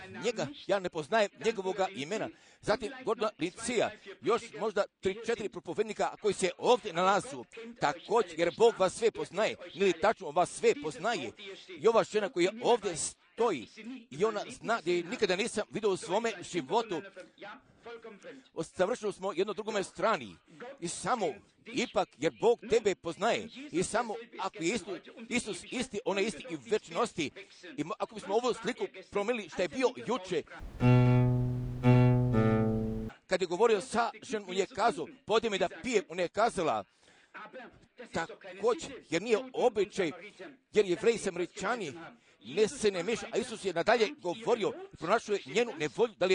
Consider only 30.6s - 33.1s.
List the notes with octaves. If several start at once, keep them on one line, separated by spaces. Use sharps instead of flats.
B2
B2
A2